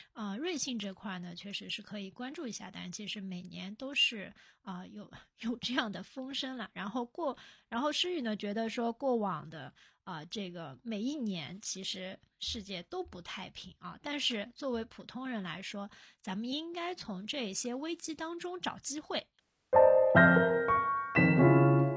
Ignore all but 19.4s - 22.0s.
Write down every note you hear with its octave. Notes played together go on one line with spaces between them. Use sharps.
C5 D5 D#5 A5
F2 E5 F6 G6 A#6
A#4
C#6
F2 D#3 B6 E7
C#3 C#4 E4 F4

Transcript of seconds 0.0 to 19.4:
呃，瑞信这块呢，确实是可以关注一下，但其实每年都是啊有 有这样的风声了。然后过，然后诗雨呢觉得说过往的。啊，这个每一年其实世界都不太平啊，但是作为普通人来说，咱们应该从这些危机当中找机会。